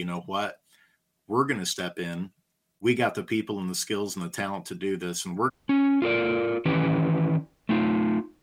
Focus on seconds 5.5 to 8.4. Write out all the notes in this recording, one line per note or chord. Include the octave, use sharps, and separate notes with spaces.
C#4
F4 A4 A#4 D5
D#3 E3 C#4 E4 G4 B4
A3 D#4 F4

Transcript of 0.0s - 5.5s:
know what, we're going to step in we got the people and the skills and the talent to do this, and we're